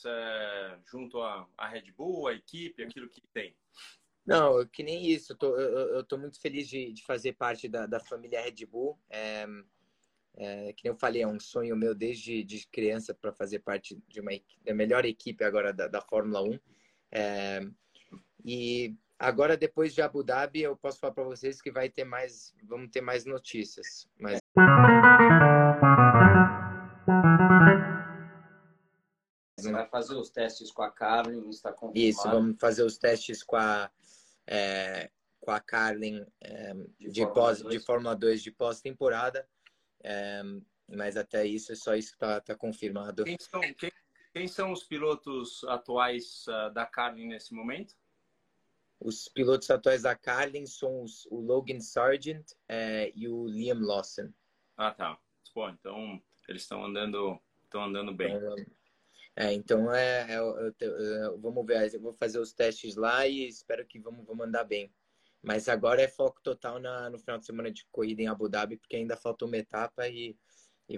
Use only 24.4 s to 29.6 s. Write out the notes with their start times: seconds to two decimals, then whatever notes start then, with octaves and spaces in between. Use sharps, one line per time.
24.57 F#3 F#4
24.67 C#3 C#4
24.77 B2 B3
24.84 B4
24.88 A#3 A#4
25.03 B3 B4
25.19 A#3 A#4
25.29 E3 E4
25.40 D3 D4
25.82 C#3 C#4
25.98 B2 B3
26.14 A#2 A#3
26.20 F#3
26.25 G2 G3
26.34 F#3
27.08 F#3
27.24 E3
27.39 F#3
27.50 F#3
27.60 E3
27.67 G3